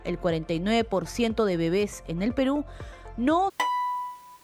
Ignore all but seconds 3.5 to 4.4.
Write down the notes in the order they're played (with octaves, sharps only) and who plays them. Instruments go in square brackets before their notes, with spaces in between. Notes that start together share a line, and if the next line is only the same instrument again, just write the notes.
[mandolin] B5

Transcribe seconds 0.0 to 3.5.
el 49% de bebés en el Perú no